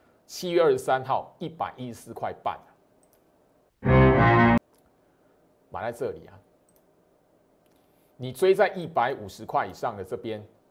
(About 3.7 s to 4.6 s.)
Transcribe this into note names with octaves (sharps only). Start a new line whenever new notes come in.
C2 C3
A#1 A#2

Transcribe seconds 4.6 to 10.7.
买在这里啊！你追在一百五十块以上的这边，